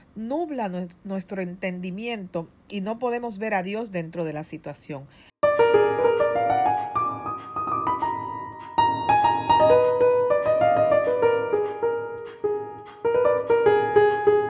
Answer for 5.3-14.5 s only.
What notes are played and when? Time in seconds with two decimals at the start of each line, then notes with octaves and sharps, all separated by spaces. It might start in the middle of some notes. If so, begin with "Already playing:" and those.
5.43 D5
5.59 A#4
5.74 G#4
5.99 B4
6.04 A#4
6.20 D5
6.35 F5
6.50 F#5
6.66 G#5
6.95 D6
7.26 D#6
7.56 D#6
7.67 D#6
7.72 D6
7.87 B5
8.02 A#5
8.78 A#5
9.09 G#5
9.24 A#5
9.50 A#5
9.60 D#5
9.70 B4
10.01 B4
10.30 D5
10.46 D#5
10.61 F5
10.76 D#5
10.91 D5
11.07 B4
11.22 A#4
11.53 G#4
11.83 A#4
12.44 G#4
13.05 A#4
13.14 B4
13.25 D5
13.50 A#4
13.66 G#4
13.96 G#4
14.27 G#4